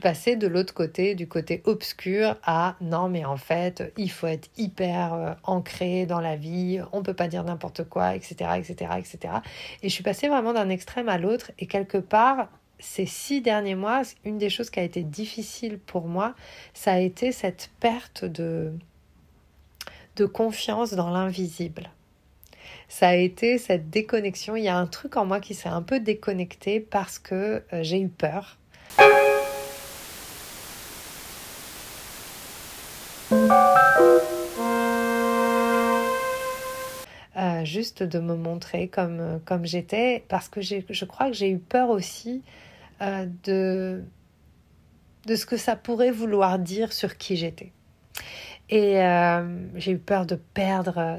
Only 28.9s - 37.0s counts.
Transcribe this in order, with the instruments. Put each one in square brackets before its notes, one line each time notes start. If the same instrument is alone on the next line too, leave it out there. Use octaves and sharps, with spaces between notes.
[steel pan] G#4 C#5 G5 G#5
[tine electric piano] A3 C5
C#5 F#5 G5 D6
G5 E6 G6
F4 B4 D#5
[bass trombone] A#3 [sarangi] C5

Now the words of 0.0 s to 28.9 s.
passée de l'autre côté, du côté obscur, à non, mais en fait, il faut être hyper euh, ancré dans la vie, on peut pas dire n'importe quoi, etc., etc., etc. Et je suis passée vraiment d'un extrême à l'autre. Et quelque part, ces six derniers mois, une des choses qui a été difficile pour moi, ça a été cette perte de, de confiance dans l'invisible. Ça a été cette déconnexion. Il y a un truc en moi qui s'est un peu déconnecté parce que euh, j'ai eu peur